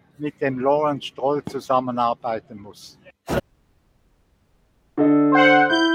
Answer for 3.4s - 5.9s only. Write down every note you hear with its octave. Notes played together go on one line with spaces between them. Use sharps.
D3 A4 D#5
C5 F#5
E4 G6